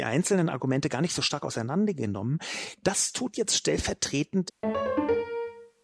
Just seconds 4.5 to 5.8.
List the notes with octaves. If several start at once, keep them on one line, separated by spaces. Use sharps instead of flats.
A3
C#5
C5
D4
A#4